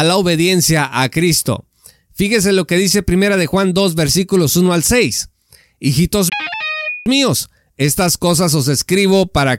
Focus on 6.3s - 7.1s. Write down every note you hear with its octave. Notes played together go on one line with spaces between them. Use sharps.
G#5
D#4
F5
A5
D#5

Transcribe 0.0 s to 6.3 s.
la obediencia a Cristo. Fíjese lo que dice Primera de Juan 2 versículos 1 al 6. Hijitos